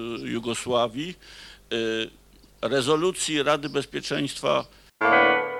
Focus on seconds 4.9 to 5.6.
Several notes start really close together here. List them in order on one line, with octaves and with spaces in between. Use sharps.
A2 A#3 D3 B3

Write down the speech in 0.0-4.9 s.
Jugosławii. Rezolucji Rady Bezpieczeństwa,